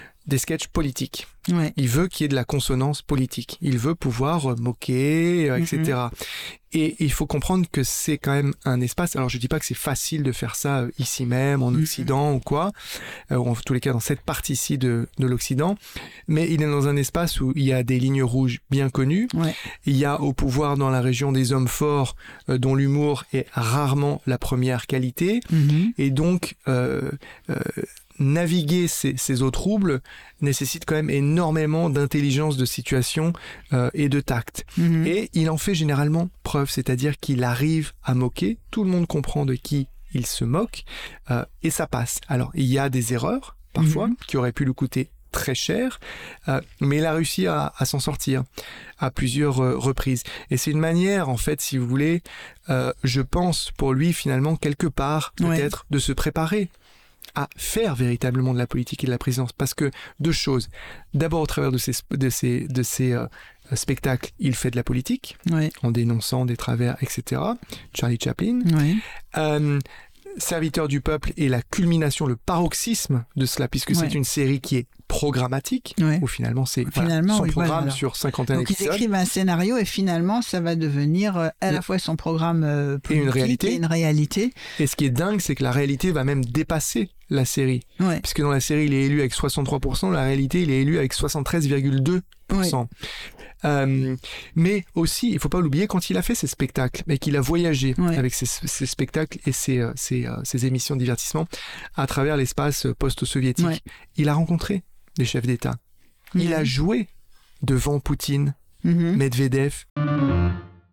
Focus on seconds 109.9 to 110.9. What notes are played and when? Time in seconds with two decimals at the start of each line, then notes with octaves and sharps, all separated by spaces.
109.97 D3
110.07 D3
110.18 C#3
110.29 F2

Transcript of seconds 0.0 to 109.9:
des sketchs politiques. Ouais. Il veut qu'il y ait de la consonance politique. Il veut pouvoir euh, moquer, euh, etc. Et il faut comprendre que c'est quand même un espace. Alors je dis pas que c'est facile de faire ça euh, ici même, en Mhm. Occident ou quoi, ou en tous les cas dans cette partie-ci de, de l'Occident. Mais il est dans un espace où il y a des lignes rouges bien connues. Ouais. Il y a au pouvoir dans la région des hommes forts euh, dont l'humour est rarement la première qualité. Mhm. Et donc, euh, euh, naviguer ces, ces eaux troubles nécessite quand même énormément d'intelligence de situation euh, et de tact. Mhm. Et il en fait généralement preuve, c'est-à-dire qu'il arrive à moquer, tout le monde comprend de qui il se moque, euh, et ça passe. Alors, il y a des erreurs, parfois, Mhm. qui auraient pu lui coûter très cher, euh, mais il a réussi à, à s'en sortir à plusieurs euh, reprises. Et c'est une manière, en fait, si vous voulez, euh, je pense, pour lui, finalement, quelque part, Ouais. peut-être, de se préparer à faire véritablement de la politique et de la présidence. Parce que deux choses. D'abord, au travers de ces, de ces, de ces euh, spectacles, il fait de la politique en dénonçant des travers, etc. Charlie Chaplin. Euh, Serviteur du peuple est la culmination, le paroxysme de cela, puisque Ouais. c'est une série qui est programmatique, Ouais. où finalement c'est voilà, son oui, programme voilà. sur 51 Donc ils écrivent un scénario et finalement ça va devenir euh, à la fois son programme Et une politique réalité. et une réalité. Et ce qui est dingue, c'est que la réalité va même dépasser la série. Ouais. Puisque dans la série, il est élu avec 63%, la réalité, il est élu avec 73,2%. Euh, mais aussi, il faut pas l'oublier, quand il a fait ses spectacles et qu'il a voyagé Ouais. avec ses, ses spectacles et ses, euh, ses, euh, ses émissions de divertissement à travers l'espace post-soviétique, il a rencontré des chefs d'État. Il a joué devant Poutine, Mhm. Medvedev